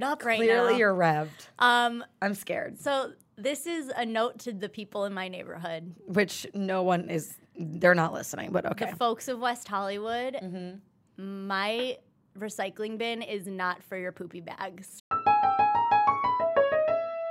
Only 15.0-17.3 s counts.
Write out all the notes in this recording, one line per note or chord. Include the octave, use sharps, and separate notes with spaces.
E6
G#5
G5
G#5
A#5
G#5
C#6
B5
E5
C#5
D#5
E5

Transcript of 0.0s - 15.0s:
up right now. clearly you're revved. um. I'm scared. So this is a note to the people in my neighborhood, Which no one is. They're not listening, but okay. the folks of West Hollywood. Mm-hmm. My recycling bin is not for your poopy bags